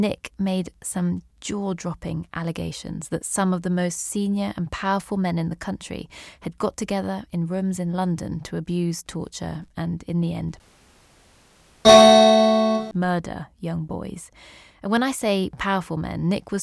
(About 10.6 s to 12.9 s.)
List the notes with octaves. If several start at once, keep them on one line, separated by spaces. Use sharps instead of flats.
A3 F#4